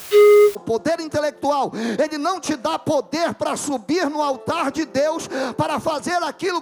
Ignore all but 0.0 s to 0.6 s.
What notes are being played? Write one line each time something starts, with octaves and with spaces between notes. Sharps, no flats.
G#4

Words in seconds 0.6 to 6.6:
o poder intelectual, ele não te dá poder para subir no altar de Deus, para fazer aquilo